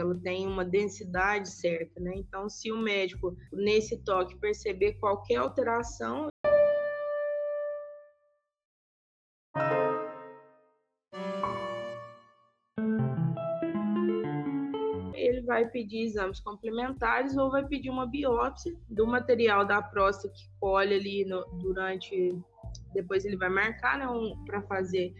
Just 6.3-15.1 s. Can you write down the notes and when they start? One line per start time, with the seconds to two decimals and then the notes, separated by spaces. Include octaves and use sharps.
6.44 D5
9.55 C#3 D#4 E6
9.70 C4 A4 C5
11.13 F#3 G3 D5
11.43 A#2 C#6
12.78 A3
12.99 C3
13.17 E3
13.37 E5
13.62 E4
13.74 G#3
13.96 F4
14.09 A4
14.24 D3
14.46 C#4
14.74 A4
14.93 F#2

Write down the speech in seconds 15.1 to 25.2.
ele vai pedir exames complementares ou vai pedir uma biópsia do material da próstata que colhe ali no, durante depois ele vai marcar né, um, para fazer